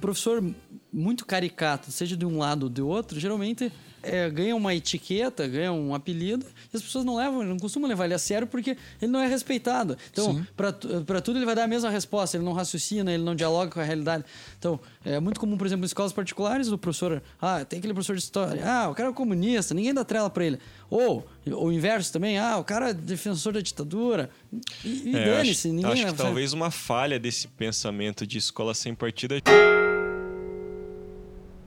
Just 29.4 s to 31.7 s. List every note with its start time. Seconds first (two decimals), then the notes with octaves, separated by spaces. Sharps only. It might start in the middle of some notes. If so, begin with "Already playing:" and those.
29.46 F#3 G#4 A#4 D#5 E5 G5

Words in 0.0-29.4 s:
professor muito caricato, seja de um lado ou de outro, geralmente é, ganha uma etiqueta, ganha um apelido, e as pessoas não levam, não costumam levar ele a sério porque ele não é respeitado. Então, para tudo ele vai dar a mesma resposta, ele não raciocina, ele não dialoga com a realidade. Então, é muito comum, por exemplo, em escolas particulares, o professor, ah, tem aquele professor de história, ah, o cara é comunista, ninguém dá trela para ele. Ou o inverso também, ah, o cara é defensor da ditadura. E, e É, dane-se, acho, ninguém acho que talvez uma falha desse pensamento de escola sem partido é